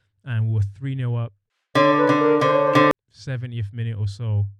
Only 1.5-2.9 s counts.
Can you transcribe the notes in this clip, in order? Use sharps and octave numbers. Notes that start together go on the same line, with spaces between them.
D3 C#5
B4
D3
A#4
D3 C5
C#5
C5
D3